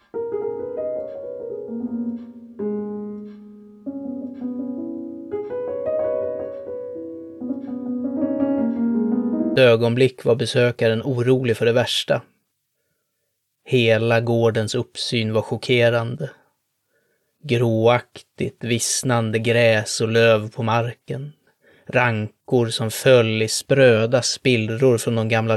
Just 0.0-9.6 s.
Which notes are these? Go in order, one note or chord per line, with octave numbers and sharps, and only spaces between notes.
A#4
G#4
A#4
B4
D#5
C#5
C#5
B4
A#4
G#4
A#3
B3
A#3
G#3
C#4
B3
C#4
B3
C#4
E4
G#4
B4
C#5
D#5
C#5
B4
B4
C#5
B4
E4
B3
C#4
B3
B3
C#4
D#4
C#4
C#4
A#3
A#3
G#3
B3
D#4
E4